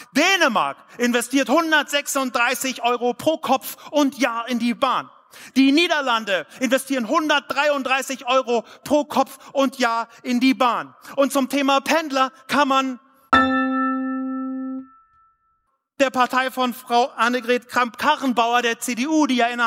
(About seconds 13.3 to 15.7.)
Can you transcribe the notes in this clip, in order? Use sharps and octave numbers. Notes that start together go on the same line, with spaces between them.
C4 E6 A6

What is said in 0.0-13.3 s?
Dänemark investiert 136 Euro pro Kopf und Jahr in die Bahn. Die Niederlande investieren 133 Euro pro Kopf und Jahr in die Bahn. Und zum Thema Pendler kann man